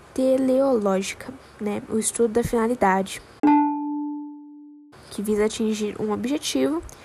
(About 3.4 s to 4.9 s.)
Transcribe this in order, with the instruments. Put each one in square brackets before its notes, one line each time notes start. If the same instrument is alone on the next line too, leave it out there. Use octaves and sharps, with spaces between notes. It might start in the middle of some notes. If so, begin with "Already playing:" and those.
[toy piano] D4 A5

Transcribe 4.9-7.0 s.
que visa atingir um objetivo,